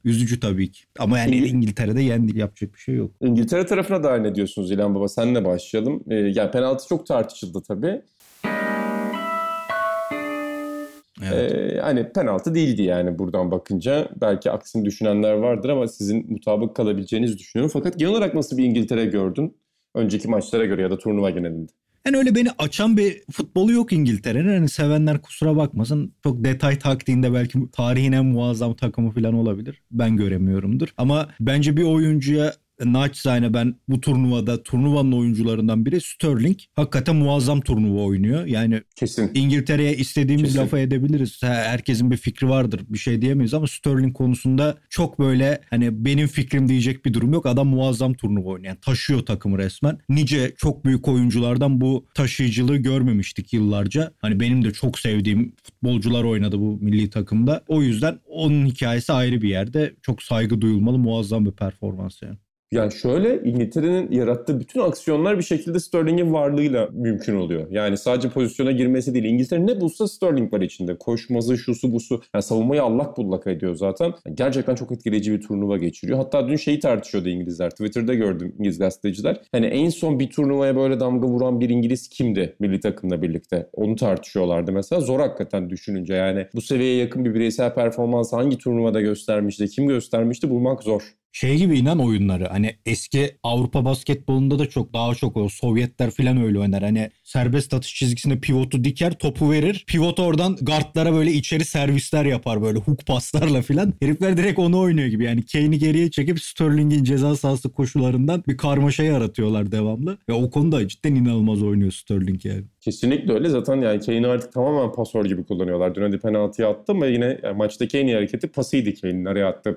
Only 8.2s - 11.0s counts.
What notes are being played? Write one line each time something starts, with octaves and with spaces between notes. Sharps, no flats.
G3 G#3 A#3 C#4 D#4
E5 B5
E5 C#6 F#6
D4 G#4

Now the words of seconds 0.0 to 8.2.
Üzücü tabii ki. Ama yani. İngiltere'de yendi. Yapacak bir şey yok. İngiltere tarafına dair ne diyorsunuz İlhan Baba? Senle başlayalım. Ee, yani penaltı çok tartışıldı tabii.